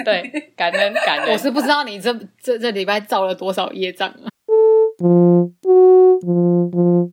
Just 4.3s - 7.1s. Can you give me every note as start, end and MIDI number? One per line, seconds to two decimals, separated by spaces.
4.49 4.85 69
5.01 5.41 53
5.66 6.13 66
6.24 6.65 53
6.73 7.01 53